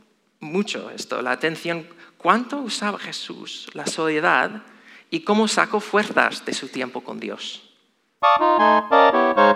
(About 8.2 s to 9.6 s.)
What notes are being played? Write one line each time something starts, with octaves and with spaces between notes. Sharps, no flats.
D5 F5 A5 C#6 D#6
D#4 F4
A3 D#4 G#5 C6
C#4 A#4 D5 D#5 F5 A5
B3 E4 G4 C#5
G#3 D#4 C5 C#5 F5 C#6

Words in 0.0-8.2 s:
mucho esto, la atención, cuánto usaba Jesús la soledad y cómo sacó fuerzas de su tiempo con Dios.